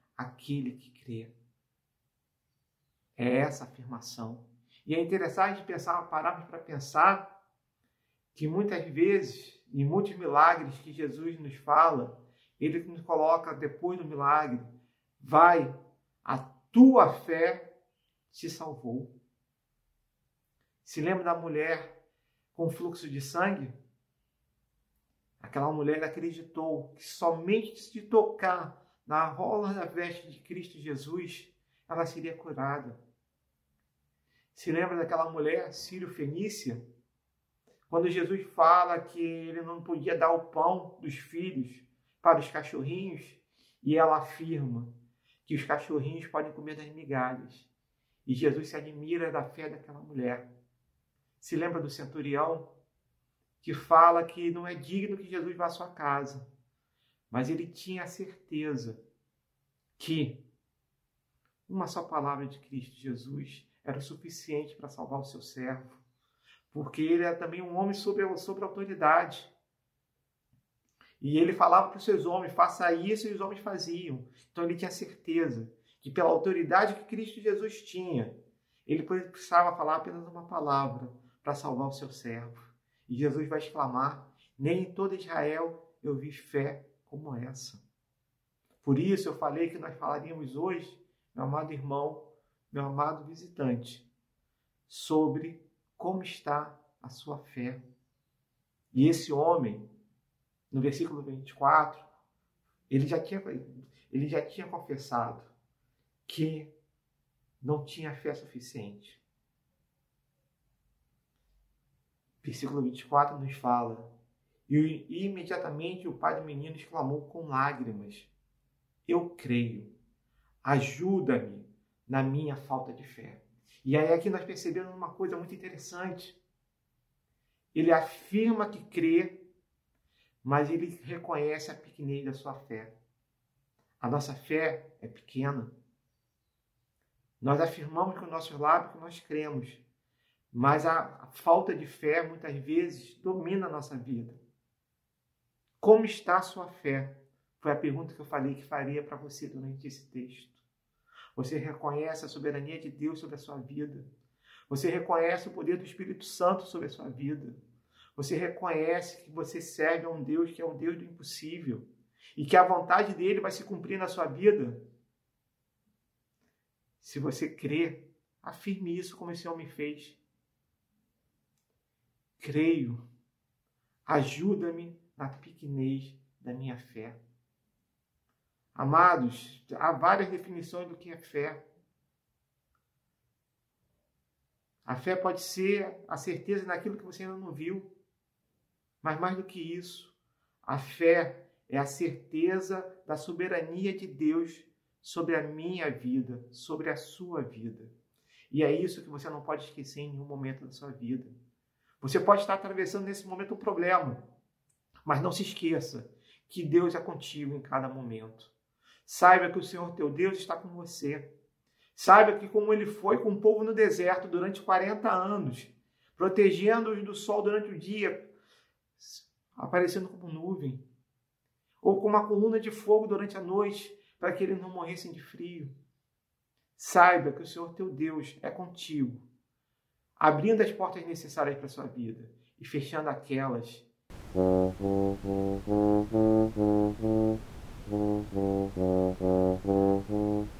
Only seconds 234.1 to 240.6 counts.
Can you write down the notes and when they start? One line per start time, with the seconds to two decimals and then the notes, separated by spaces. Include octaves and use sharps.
234.36 F#2
234.80 G2
235.24 G2
235.68 G#2
236.13 A2
236.57 G#2
237.01 A2
237.89 G#2
238.33 G2
238.77 F#2
239.21 F#2
239.65 G2
240.09 G#2